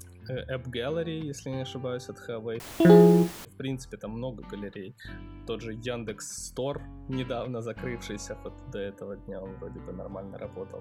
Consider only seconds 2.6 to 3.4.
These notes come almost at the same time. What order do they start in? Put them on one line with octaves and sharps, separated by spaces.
E4 F3 G#4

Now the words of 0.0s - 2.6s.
App Gallery, если не ошибаюсь, от Huawei.